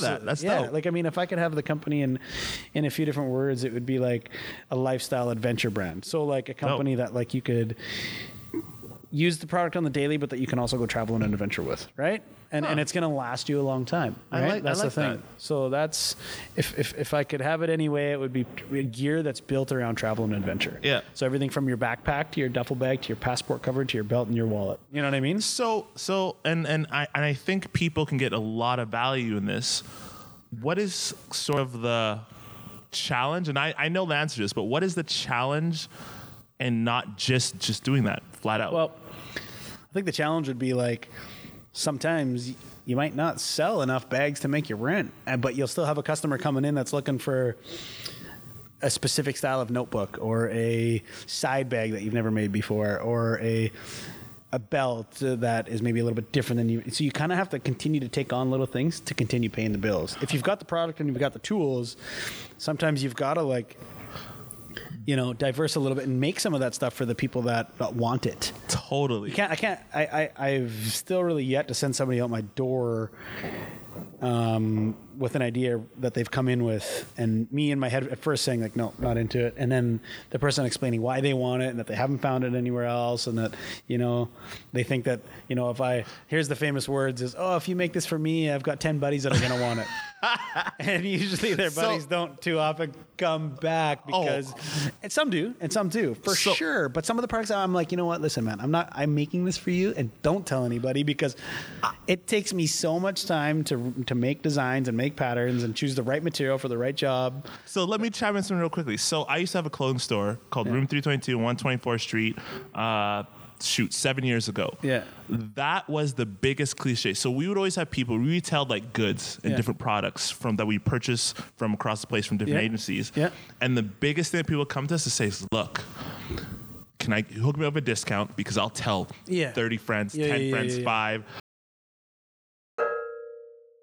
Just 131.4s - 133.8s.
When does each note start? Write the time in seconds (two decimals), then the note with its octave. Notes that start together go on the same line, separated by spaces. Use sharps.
132.78 A#4 B4 D5